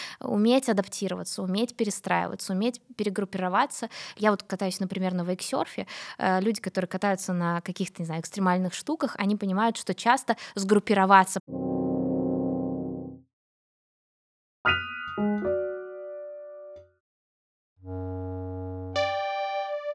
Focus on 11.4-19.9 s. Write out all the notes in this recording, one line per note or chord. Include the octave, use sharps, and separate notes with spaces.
F2 B2 D#3 F#3 C4
D#6 F6 F#6 B6 D#7 F7
G#3
F#4 D5
F#2
D5 G5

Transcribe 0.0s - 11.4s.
Уметь адаптироваться, уметь перестраиваться, уметь перегруппироваться. Я вот катаюсь, например, на вейксе вейксерфе, э, люди, которые катаются на каких-то, не знаю, экстремальных штуках, они понимают, что часто сгруппироваться